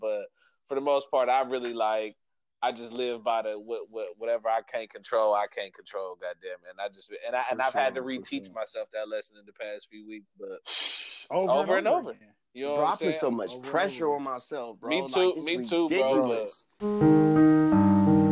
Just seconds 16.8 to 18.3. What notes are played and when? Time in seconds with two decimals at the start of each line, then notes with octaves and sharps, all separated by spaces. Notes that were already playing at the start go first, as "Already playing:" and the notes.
Already playing: G#3
17.01 D#3
17.36 D#4
17.72 G2
18.07 D#3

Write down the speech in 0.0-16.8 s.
But for the most part, I really like. I just live by the what, what, whatever I can't control, I can't control. Goddamn it! And I just and I and For I've had to reteach sure. myself that lesson in the past few weeks. But over, Over and over. again. you know bro, what I put so much Over, pressure over. on myself, bro. Me too, it's me too, bro, ridiculous.